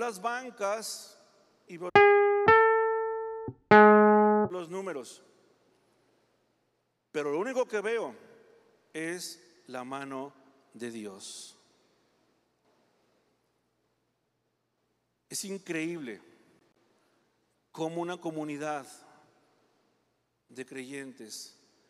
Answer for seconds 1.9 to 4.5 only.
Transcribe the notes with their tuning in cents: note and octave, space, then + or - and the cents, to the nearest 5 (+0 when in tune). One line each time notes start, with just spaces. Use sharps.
G#4 -35
A4 +25
G#3 +25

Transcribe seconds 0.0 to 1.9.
las bancas y veo